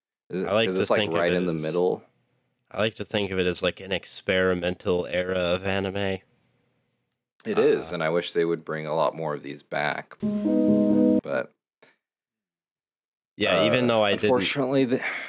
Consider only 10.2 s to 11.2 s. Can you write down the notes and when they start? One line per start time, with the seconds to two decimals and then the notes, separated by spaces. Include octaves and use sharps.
10.22 G#3
10.45 B3 D#4
10.68 G#3
10.89 B3 D#4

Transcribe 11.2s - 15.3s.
but Yeah, uh, even though I didn't the,